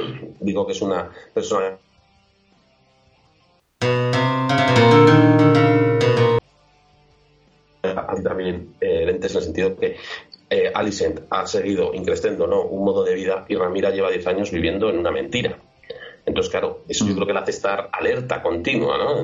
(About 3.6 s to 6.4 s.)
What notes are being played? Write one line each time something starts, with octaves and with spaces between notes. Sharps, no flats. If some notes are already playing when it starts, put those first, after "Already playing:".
B2
C3
C#3
C3
B2
A#2
D3
D#3
D3
C#3
B2
A#2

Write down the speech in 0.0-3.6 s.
digo que es una persona